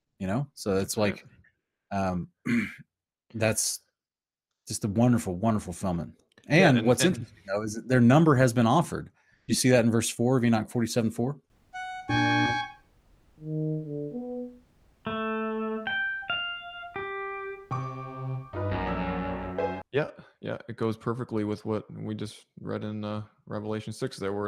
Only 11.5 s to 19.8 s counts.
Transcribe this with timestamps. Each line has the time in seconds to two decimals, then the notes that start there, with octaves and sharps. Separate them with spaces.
11.74 F#5
12.09 A#2 D4 G5 G#5 C#6
13.40 D#3
13.83 D3
14.12 B3
15.07 A3
15.87 G5
16.30 F5
16.96 G4
17.71 C3 G5 C#6 D6
18.53 G2 D#4 F4 B4
18.71 A#1 F#2
18.87 F2 D4 E6
19.58 C5 E5 G#5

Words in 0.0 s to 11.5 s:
You know, so it's like um, that's just a wonderful, wonderful fulfillment. And, Yeah, and- what's and- interesting though is that their number has been offered. You see that in verse four of Enoch forty-seven four.